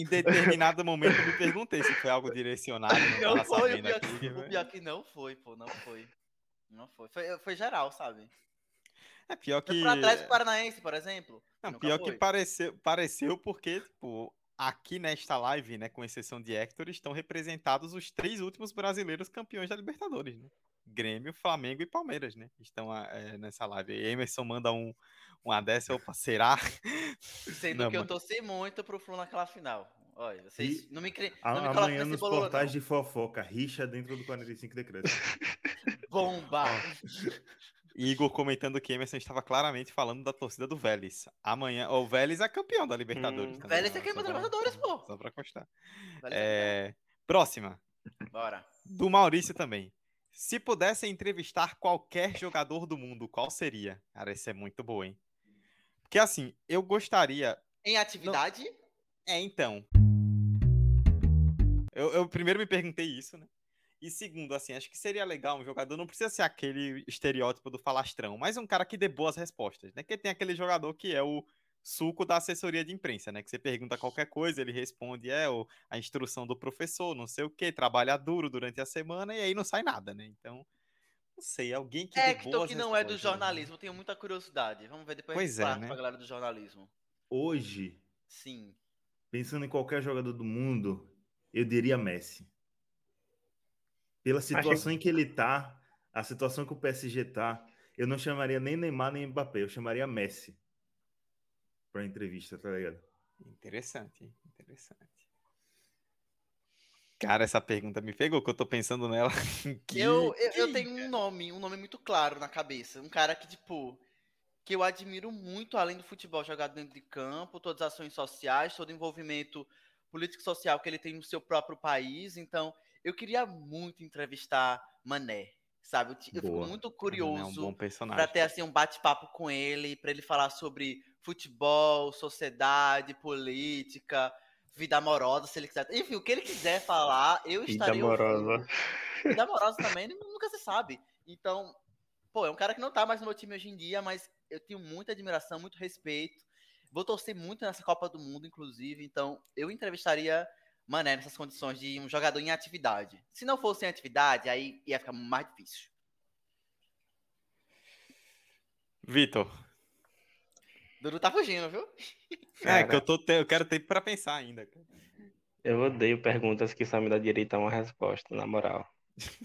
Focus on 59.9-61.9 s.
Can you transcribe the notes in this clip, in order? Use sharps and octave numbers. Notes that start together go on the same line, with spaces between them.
G#2
B1
E2
D#2
G1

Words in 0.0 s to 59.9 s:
em determinado momento eu me perguntei se foi algo direcionado. Não, foi, o sabendo pior, aqui, que, o né? pior que não foi, pô, não foi. Não foi. Foi, foi geral, sabe? É pior Foi que. pro Atlético Paranaense, por exemplo. Não, pior foi. que pareceu, pareceu porque, tipo, aqui nesta live, né, com exceção de Hector, estão representados os três últimos brasileiros campeões da Libertadores, né? Grêmio, Flamengo e Palmeiras, né? Estão ah, é, nessa live. E Emerson manda um, uma dessa, opa, será? Sendo Não, que eu mas- torci muito pro Flu naquela final. Olha, vocês não me, cri... A- não me Amanhã nos bololô, portais não. de fofoca, rixa dentro do 45 decretos. Bomba! Igor comentando que Emerson estava claramente falando da torcida do Vélez. Amanhã, o Vélez é campeão da Libertadores. Hum. também, Vélez é campeão da Libertadores, pô. Só pra constar. Vale É, Próxima. Bora. Do Maurício também. Se pudesse entrevistar qualquer jogador do mundo, qual seria? Cara, esse é muito bom, hein? Porque assim, eu gostaria. Em atividade, É, então.